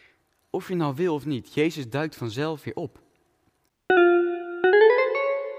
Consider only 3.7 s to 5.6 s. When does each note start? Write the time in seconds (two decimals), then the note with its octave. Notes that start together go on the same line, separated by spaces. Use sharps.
3.90 F#4
3.97 F4
4.64 F#4
4.73 G#4
4.81 A4
4.90 B4
4.98 C5
5.15 C#5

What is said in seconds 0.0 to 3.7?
Of je nou wil of niet, Jezus duikt vanzelf weer op.